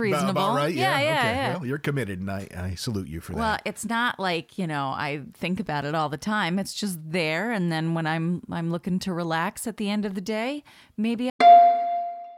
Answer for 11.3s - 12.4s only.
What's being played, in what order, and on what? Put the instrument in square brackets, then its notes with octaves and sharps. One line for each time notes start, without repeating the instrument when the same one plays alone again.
[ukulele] F5